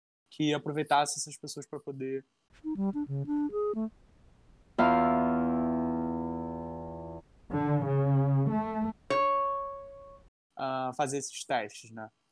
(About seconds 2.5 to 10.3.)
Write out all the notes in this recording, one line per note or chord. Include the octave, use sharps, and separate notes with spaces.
D#4
G3
D4
C#3
D4
G#4
A3
E2 E4 F4 F5
D3
C#3
A3
C#5